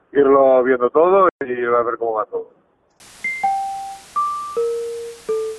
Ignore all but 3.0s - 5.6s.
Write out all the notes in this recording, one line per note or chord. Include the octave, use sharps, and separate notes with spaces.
C7
G5
D6
A#4
A4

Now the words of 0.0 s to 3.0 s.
irlo viendo todo y a ver cómo va todo.